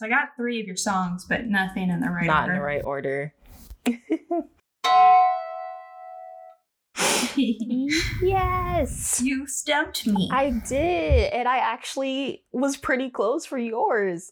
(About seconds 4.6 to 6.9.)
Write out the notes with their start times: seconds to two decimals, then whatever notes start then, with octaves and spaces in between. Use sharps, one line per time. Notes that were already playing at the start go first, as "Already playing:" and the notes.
4.84 E5 F#5 C6